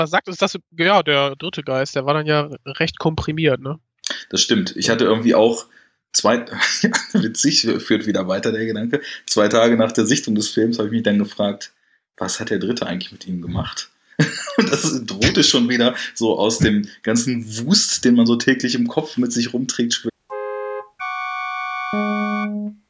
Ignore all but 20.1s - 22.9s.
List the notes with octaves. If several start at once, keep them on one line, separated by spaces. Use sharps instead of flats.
G#4 C5
F#5 C#6 D6
G#3